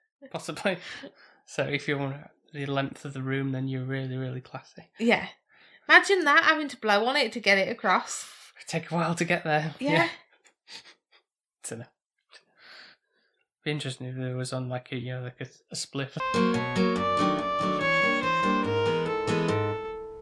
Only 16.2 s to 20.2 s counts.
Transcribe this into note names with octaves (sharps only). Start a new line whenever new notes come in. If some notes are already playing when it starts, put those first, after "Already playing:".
Already playing: C5
F#3 A#3
B2 C#5
F#3 A#3
F#2 D5
D#3 F#3 A3 D4
F#2 D5
D#3 F#3 A3 D4
E3 C#5
G3 A#3 D4
E3 C5
G3 A#3 D4
G#2 A#4
E3 G#3 B3
G#2 A4
E3 G#3 B3
G#2 A4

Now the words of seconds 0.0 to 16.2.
Possibly. So if you want the length of the room, then you're really, really classy. Yeah. Imagine that having to blow on it to get it across. It'd take a while to get there. Yeah. Dunno. Be interesting if there was on like a you know like a, a split or